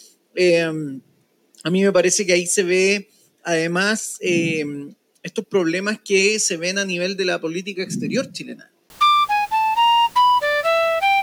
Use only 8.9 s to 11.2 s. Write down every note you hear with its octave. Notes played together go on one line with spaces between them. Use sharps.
D6
G#5
A5
A#5
B5
D5
E5
G5